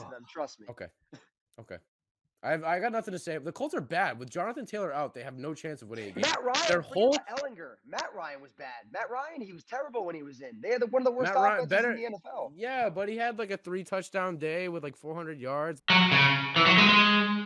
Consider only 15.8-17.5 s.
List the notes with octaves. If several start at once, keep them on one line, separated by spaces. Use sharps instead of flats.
F#3
C#3
E3
F#3
G#3
G#3